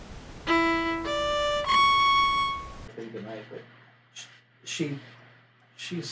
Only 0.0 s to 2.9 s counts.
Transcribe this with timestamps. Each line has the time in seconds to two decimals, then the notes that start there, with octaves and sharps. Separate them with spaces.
0.47 E4
1.05 D5
1.67 C#6